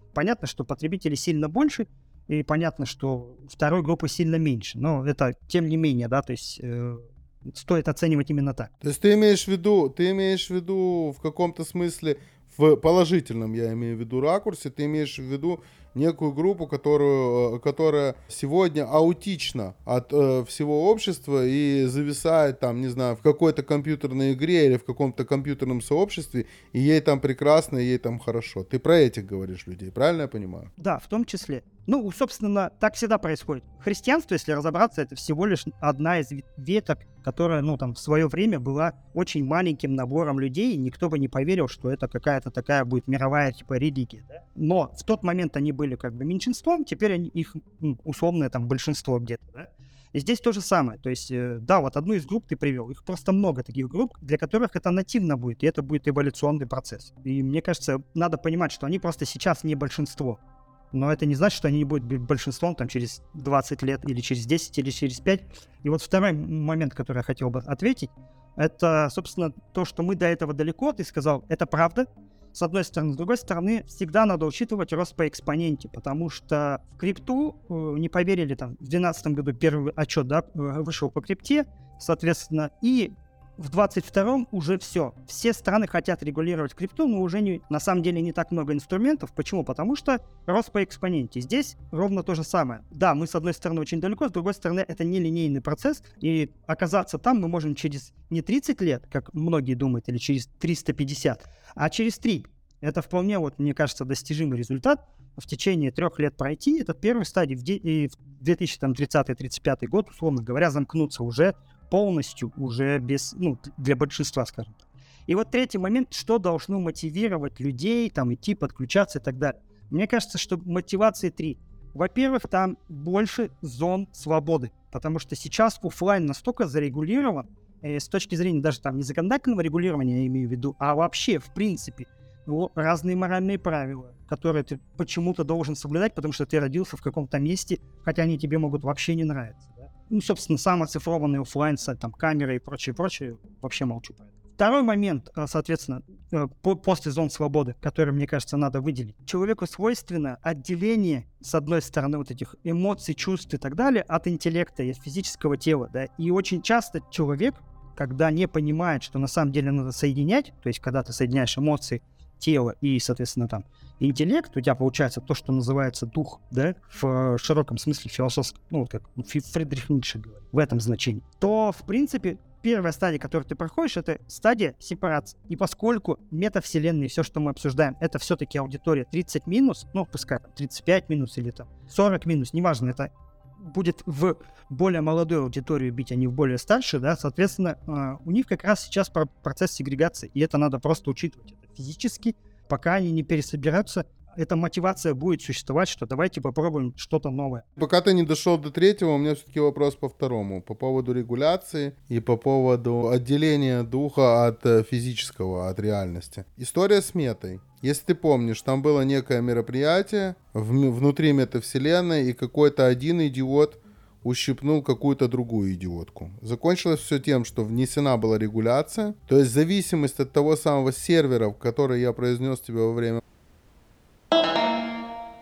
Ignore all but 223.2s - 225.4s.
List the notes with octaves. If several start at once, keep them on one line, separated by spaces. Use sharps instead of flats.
E4
E3
A#3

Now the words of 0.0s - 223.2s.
Понятно, что потребителей сильно больше, и понятно, что второй группы сильно меньше. Но это тем не менее, да, то есть э, стоит оценивать именно так. То есть ты имеешь в виду, ты имеешь в виду в каком-то смысле в положительном, я имею в виду, ракурсе, ты имеешь в виду некую группу, которую, э, которая сегодня аутична от э, всего общества и зависает там, не знаю, в какой-то компьютерной игре или в каком-то компьютерном сообществе, и ей там прекрасно, и ей там хорошо. Ты про этих говоришь людей, правильно я понимаю? Да, в том числе. Ну, собственно, так всегда происходит. Христианство, если разобраться, это всего лишь одна из веток, которая, ну, там, в свое время была очень маленьким набором людей, и никто бы не поверил, что это какая-то такая будет мировая, типа, религия, да? Но в тот момент они были как бы меньшинством, теперь они, их ну, условное там большинство где-то, да? И здесь то же самое. То есть, э, да, вот одну из групп ты привел. Их просто много таких групп, для которых это нативно будет, и это будет эволюционный процесс. И мне кажется, надо понимать, что они просто сейчас не большинство но это не значит, что они не будут большинством там через 20 лет или через 10 или через 5. И вот второй момент, который я хотел бы ответить, это, собственно, то, что мы до этого далеко, ты сказал, это правда, с одной стороны. С другой стороны, всегда надо учитывать рост по экспоненте, потому что в крипту, э, не поверили, там, в 2012 году первый отчет, да, э, вышел по крипте, соответственно, и в 22-м уже все. Все страны хотят регулировать крипту, но уже не, на самом деле не так много инструментов. Почему? Потому что рост по экспоненте. Здесь ровно то же самое. Да, мы с одной стороны очень далеко, с другой стороны это не линейный процесс, и оказаться там мы можем через не 30 лет, как многие думают, или через 350, а через 3. Это вполне, вот, мне кажется, достижимый результат. В течение трех лет пройти этот первый стадий в, де- и в 2030-35 год, условно говоря, замкнуться уже полностью уже без, ну, для большинства, скажем так. И вот третий момент, что должно мотивировать людей, там, идти, подключаться и так далее. Мне кажется, что мотивации три. Во-первых, там больше зон свободы, потому что сейчас офлайн настолько зарегулирован, э, с точки зрения даже там не законодательного регулирования, я имею в виду, а вообще, в принципе, ну, разные моральные правила, которые ты почему-то должен соблюдать, потому что ты родился в каком-то месте, хотя они тебе могут вообще не нравиться. Ну, собственно, сам оцифрованный офлайн, там, камеры и прочее, прочее, вообще молчу про это. Второй момент, э, соответственно, э, после зон свободы, который, мне кажется, надо выделить. Человеку свойственно отделение, с одной стороны, вот этих эмоций, чувств и так далее, от интеллекта и от физического тела, да. И очень часто человек, когда не понимает, что на самом деле надо соединять, то есть когда ты соединяешь эмоции тело и, соответственно, там интеллект, у тебя получается то, что называется дух, да, в широком смысле философском, ну, вот как Фридрих Ницше говорит, в этом значении, то, в принципе, первая стадия, которую ты проходишь, это стадия сепарации. И поскольку метавселенные, все, что мы обсуждаем, это все-таки аудитория 30 минус, ну, пускай там 35 минус или там 40 минус, неважно, это будет в более молодую аудиторию бить, а не в более старшую, да, соответственно, а, у них как раз сейчас процесс сегрегации, и это надо просто учитывать. Это физически, пока они не пересобираются, эта мотивация будет существовать, что давайте попробуем что-то новое. Пока ты не дошел до третьего, у меня все-таки вопрос по второму. По поводу регуляции и по поводу отделения духа от э, физического, от реальности. История с метой. Если ты помнишь, там было некое мероприятие внутри метавселенной, и какой-то один идиот ущипнул какую-то другую идиотку. Закончилось все тем, что внесена была регуляция, то есть зависимость от того самого сервера, который я произнес тебе во время